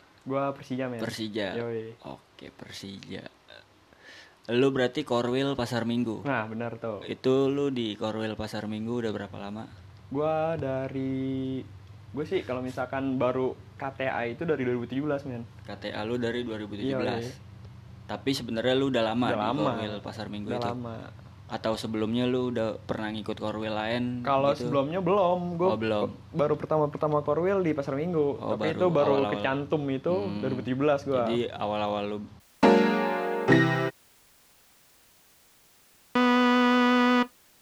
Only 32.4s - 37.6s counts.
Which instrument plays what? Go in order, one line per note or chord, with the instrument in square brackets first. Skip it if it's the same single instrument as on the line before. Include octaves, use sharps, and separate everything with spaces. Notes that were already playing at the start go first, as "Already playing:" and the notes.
[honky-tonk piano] F#3 G#3 A#3 D4 G#4 A#4
C3 E3 A#6
[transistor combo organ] B3